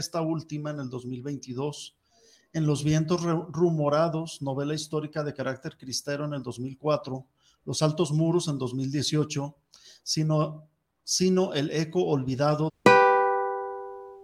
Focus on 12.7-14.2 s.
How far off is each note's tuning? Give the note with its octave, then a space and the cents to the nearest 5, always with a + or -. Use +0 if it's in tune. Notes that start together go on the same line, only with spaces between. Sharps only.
G4 +0 B4 +0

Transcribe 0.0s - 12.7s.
esta última en el 2022. En Los Vientos Rumorados, novela histórica de carácter cristero en el 2004 los Altos Muros en 2018, sino, sino El Eco Olvidado